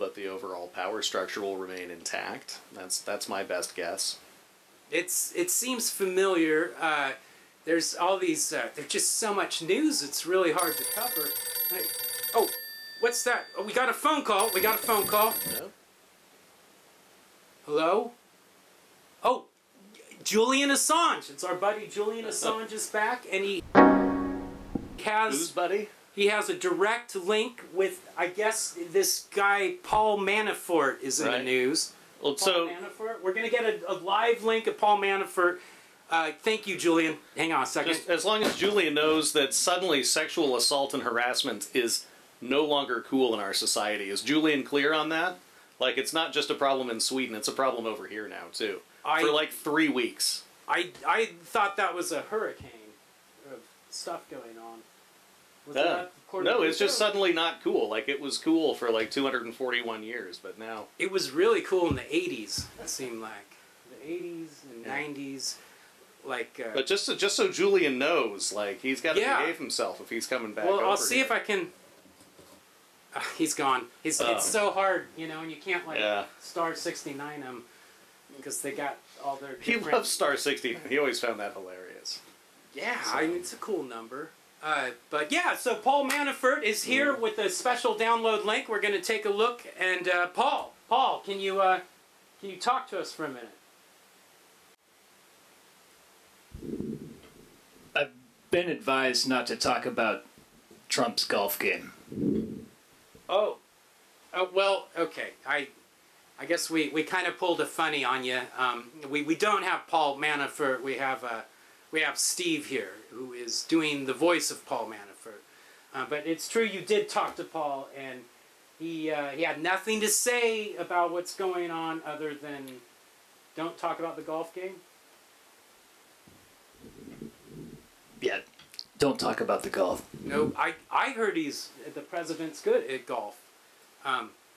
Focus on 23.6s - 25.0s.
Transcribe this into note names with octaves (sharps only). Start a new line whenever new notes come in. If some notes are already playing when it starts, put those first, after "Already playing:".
G3 A#3 B3 C#4 D#4 F#4